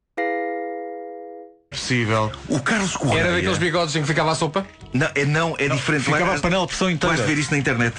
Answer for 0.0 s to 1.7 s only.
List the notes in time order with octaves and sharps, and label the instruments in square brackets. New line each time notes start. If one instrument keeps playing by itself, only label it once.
[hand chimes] E4 G#4 B4 F5 A#6 C7